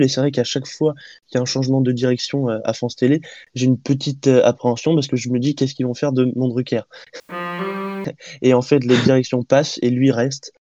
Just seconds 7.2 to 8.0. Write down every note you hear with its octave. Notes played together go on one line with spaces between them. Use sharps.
F3
G3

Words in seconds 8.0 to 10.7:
et en fait, les directions passent et lui reste.